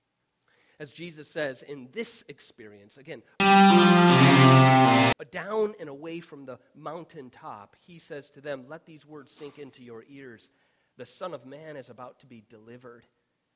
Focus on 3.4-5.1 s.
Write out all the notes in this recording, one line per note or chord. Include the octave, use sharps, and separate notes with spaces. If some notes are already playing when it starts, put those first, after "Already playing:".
Already playing: G3
F3
C3
C#3
C3
A#2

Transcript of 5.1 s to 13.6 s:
down and away from the mountaintop, he says to them, Let these words sink into your ears. The Son of Man is about to be delivered